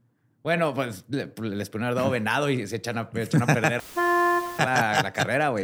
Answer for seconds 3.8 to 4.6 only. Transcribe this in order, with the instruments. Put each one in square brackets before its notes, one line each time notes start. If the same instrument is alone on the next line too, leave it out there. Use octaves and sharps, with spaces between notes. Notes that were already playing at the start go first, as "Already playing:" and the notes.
[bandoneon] F4